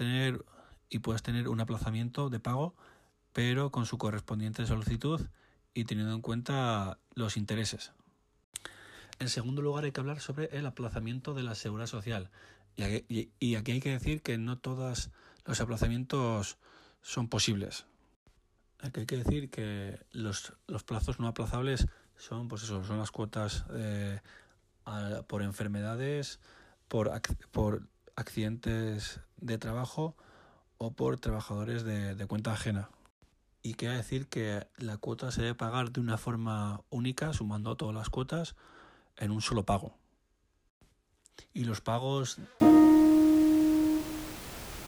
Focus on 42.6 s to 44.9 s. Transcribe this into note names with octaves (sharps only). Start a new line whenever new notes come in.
D#4 F4 D#5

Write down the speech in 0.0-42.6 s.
tener y puedes tener un aplazamiento de pago, pero con su correspondiente solicitud y teniendo en cuenta los intereses. En segundo lugar, hay que hablar sobre el aplazamiento de la seguridad social. Y aquí, hay que decir que no todos los aplazamientos son posibles. Aquí hay que decir que los, plazos no aplazables son, pues eso, son las cuotas eh, por enfermedades, por, por accidentes de trabajo o por trabajadores de, cuenta ajena. Y quiere decir que la cuota se debe pagar de una forma única, sumando todas las cuotas, en un solo pago. Y los pagos